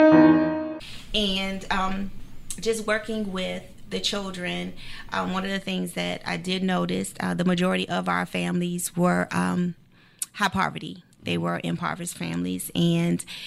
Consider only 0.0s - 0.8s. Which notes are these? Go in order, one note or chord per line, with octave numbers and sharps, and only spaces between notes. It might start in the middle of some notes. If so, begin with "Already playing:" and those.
Already playing: D#4
E2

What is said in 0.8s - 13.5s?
And um, just working with the children, um, one of the things that I did notice, uh, the majority of our families were um, high poverty. They were impoverished families, and